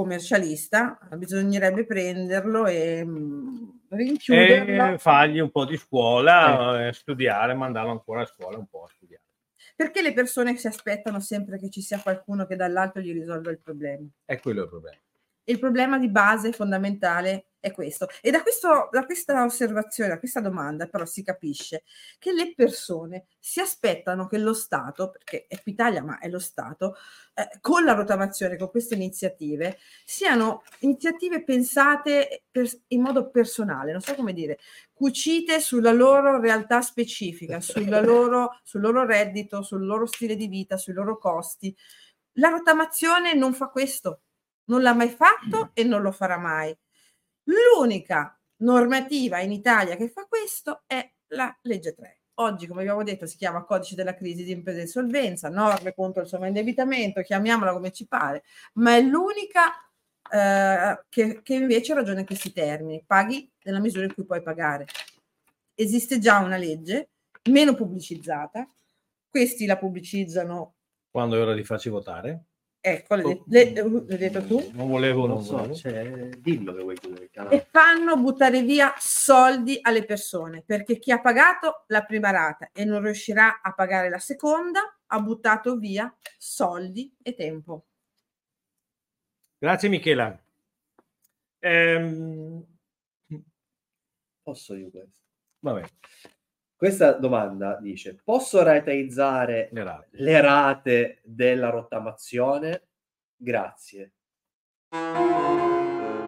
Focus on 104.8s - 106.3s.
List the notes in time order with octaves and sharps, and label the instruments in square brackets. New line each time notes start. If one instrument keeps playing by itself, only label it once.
[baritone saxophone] E3
[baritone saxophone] E3 [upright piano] F4
[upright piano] F4
[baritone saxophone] D3
[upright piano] F4
[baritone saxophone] C#3 [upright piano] F4
[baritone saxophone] A2